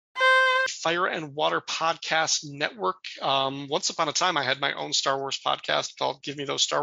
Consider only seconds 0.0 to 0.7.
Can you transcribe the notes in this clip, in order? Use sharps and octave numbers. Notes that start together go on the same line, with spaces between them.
C5